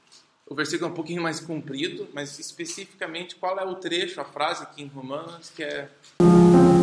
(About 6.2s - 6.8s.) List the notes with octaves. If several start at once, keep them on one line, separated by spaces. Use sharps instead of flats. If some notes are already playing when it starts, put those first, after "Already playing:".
Already playing: F3 G#3
C4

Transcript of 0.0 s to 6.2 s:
o versículo é um pouquinho mais comprido, mas especificamente qual é o trecho, a frase aqui em Romanos que é